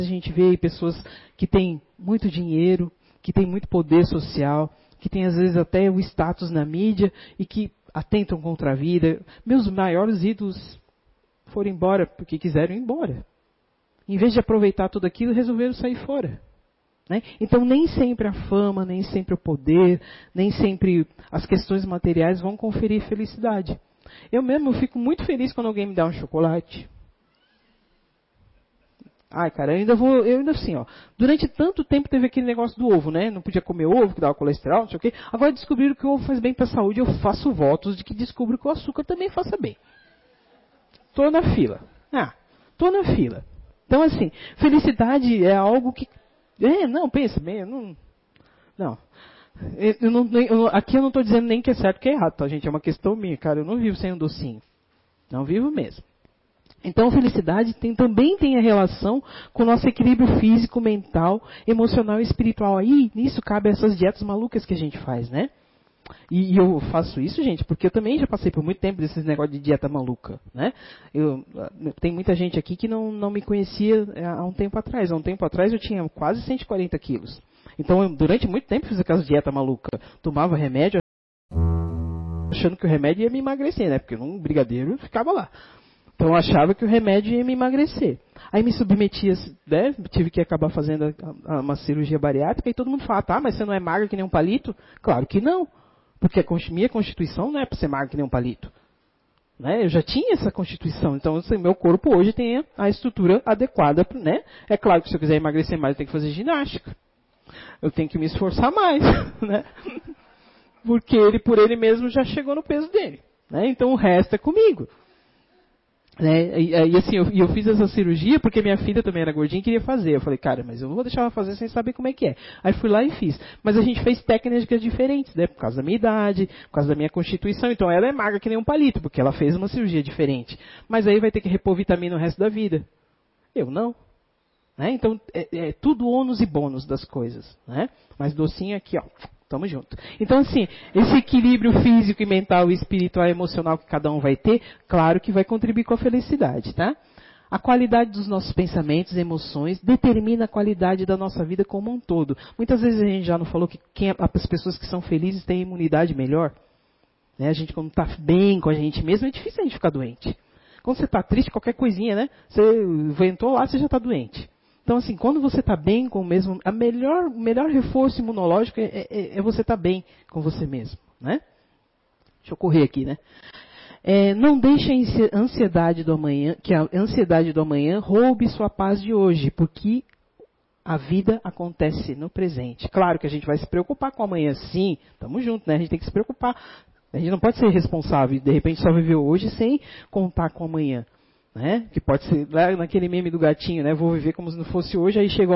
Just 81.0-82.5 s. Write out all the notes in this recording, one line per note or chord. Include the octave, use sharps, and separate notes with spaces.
E2
E2